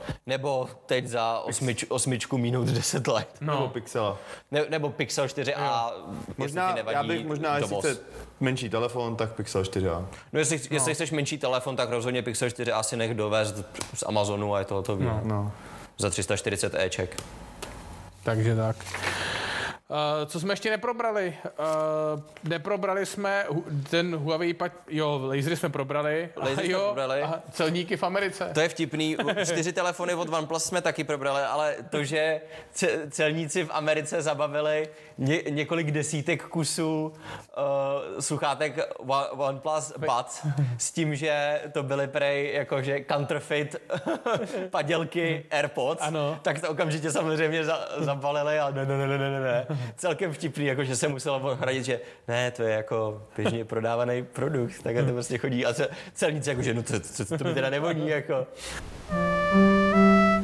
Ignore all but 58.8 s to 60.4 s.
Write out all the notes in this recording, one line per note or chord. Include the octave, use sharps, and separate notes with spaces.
F3 D5
G3
G3 E5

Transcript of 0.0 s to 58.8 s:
Nebo teď za osmič, osmičku Minute 10 Lite. Nebo No, Pixela. Ne, nebo Pixel 4a. Možná, jestli ti nevadí já bych možná, jestli dovoz. chce menší telefon, tak Pixel 4a. No jestli, no. jestli chceš menší telefon, tak rozhodně Pixel 4 asi nech dovést z Amazonu a je to hotový. No. No. Za 340 Eček. takže tak. Co jsme ještě neprobrali? Uh, neprobrali jsme ten Huawei, pa- jo, lasery jsme probrali. Lasery A jsme jo, probrali. A celníky v Americe. To je vtipný. Čtyři telefony od OnePlus jsme taky probrali, ale to, že ce- celníci v Americe zabavili ně- několik desítek kusů uh, sluchátek One- OnePlus Buds s tím, že to byly prej jakože counterfeit padělky AirPods, Ano. tak to okamžitě samozřejmě za- zabalili a ne, ne, ne, ne, ne, ne. Celkem vtipný, jakože se muselo ohradit, že ne, to je jako běžně prodávaný produkt, tak to prostě chodí a ce- celníci jakože, no to, to, to, to mi teda nevoní, jako.